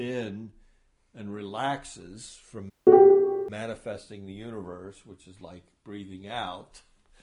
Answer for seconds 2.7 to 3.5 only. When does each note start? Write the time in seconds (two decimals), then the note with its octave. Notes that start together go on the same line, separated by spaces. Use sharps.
2.87 F#4
2.92 G4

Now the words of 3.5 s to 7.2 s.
manifesting the universe, which is like breathing out,